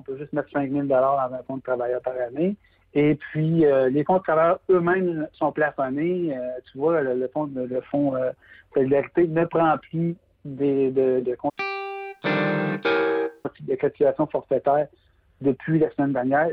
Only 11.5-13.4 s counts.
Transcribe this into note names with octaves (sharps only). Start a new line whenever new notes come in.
G4
D3 D#3 F3 G3 D4
E4 G4 A#4 C#5 G#5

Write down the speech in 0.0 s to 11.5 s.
On peut juste mettre 5 000 dans un fonds de travailleurs par année. Et puis, euh, les fonds de travailleurs eux-mêmes sont plafonnés. Euh, tu vois, le, fonds, le fonds euh, solidarité ne prend plus des, de, de,